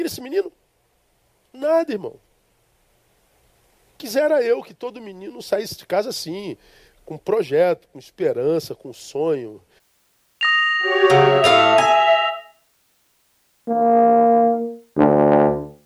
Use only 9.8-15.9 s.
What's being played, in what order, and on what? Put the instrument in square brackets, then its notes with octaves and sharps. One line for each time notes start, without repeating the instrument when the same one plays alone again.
[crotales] D#6 A#6 F7
[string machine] F#4 G4 C#5
[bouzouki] C#3 F#3 C4 [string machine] E5
[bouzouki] A2 A3 F5 [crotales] F7
[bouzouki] G#5
[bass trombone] A#3
D2